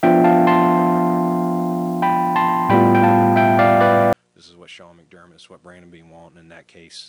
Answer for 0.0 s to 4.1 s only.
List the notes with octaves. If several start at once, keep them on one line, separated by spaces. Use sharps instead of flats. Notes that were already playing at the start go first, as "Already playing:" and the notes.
F3 B3 D4 F4 E5 G5
F5 A5
A5 C6
G5 B5
A5 C6
A2 G3 B3 F4 G5 B5
G5
F5 A5
E5 G5
D5 F5
B4 D5